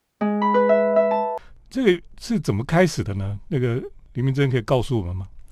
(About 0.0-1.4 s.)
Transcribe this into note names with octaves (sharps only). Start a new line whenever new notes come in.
G#3
B5
B4
E5
E5
A5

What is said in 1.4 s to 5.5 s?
这个是怎么开始的呢？那个黎明珍可以告诉我们吗？